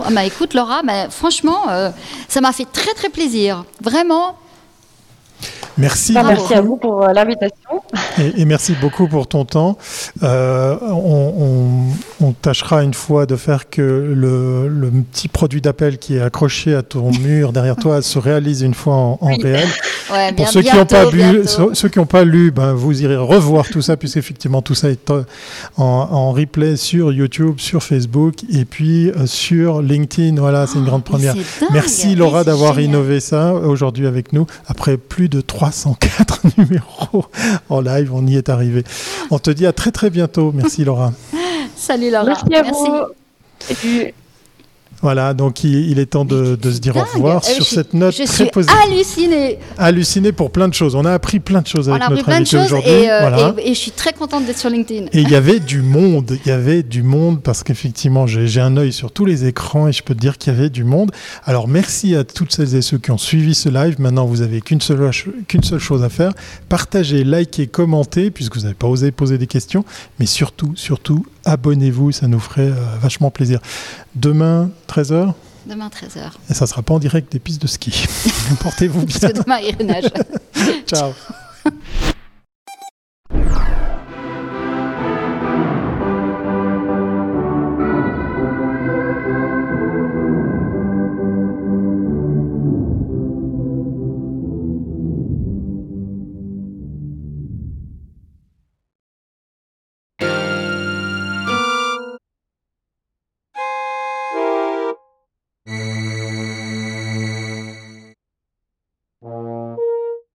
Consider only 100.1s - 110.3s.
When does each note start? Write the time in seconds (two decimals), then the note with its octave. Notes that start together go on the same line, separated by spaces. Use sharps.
100.21 G2 D#3 F3 G4 F6
101.47 A#3 B3 B4 D6
103.55 C5 G#5
104.33 E4 G4 A#4
105.65 A2 B6 C#7
109.24 A#2
109.78 A#4